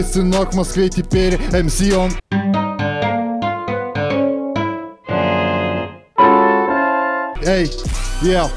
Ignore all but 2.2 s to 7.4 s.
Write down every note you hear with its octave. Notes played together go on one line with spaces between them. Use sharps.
G3
D#4
D3
A#3
F4
B3
D3
C#4
E4
F#2 D3 F3 A#3 G#4 C5
G#3 C#4 F4 F#4 A4 B5
C#4 E4 C5 F5 A5